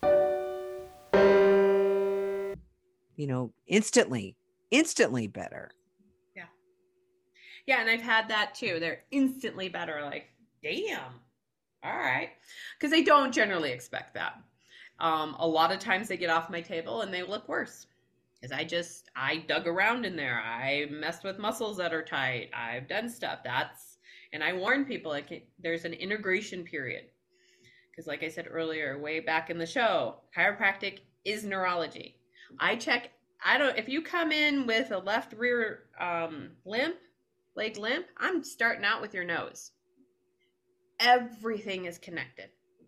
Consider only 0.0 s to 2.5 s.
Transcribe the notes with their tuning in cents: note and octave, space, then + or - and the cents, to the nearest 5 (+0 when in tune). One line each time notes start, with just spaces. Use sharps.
F#4 +0 D5 +0 F#5 +0
G3 +0 C5 +0 D#5 -45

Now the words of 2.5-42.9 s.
you know, instantly, instantly better. Yeah. Yeah. And I've had that too. They're instantly better. Like, damn. All right. Because they don't generally expect that. Um, a lot of times they get off my table and they look worse because I just I dug around in there. I messed with muscles that are tight. I've done stuff. That's and I warn people like there's an integration period because like I said earlier, way back in the show, chiropractic is neurology. I check. I don't. If you come in with a left rear um, limp, leg limp, I'm starting out with your nose. Everything is connected.